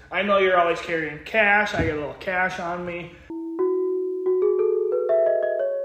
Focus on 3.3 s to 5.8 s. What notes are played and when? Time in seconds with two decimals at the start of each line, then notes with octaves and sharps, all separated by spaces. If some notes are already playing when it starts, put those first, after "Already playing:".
Already playing: E4
3.59 F#4
4.26 F#4
4.42 G#4
4.59 A4
4.92 B4
5.09 E5
5.26 D#5
5.43 D#5
5.59 C#5